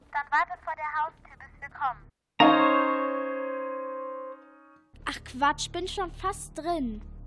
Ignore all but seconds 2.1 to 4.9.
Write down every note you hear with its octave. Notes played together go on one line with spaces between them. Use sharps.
C#4 D#4 C5 C#5 F5 A5 A#5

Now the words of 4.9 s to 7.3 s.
Ach Quatsch, bin schon fast drin.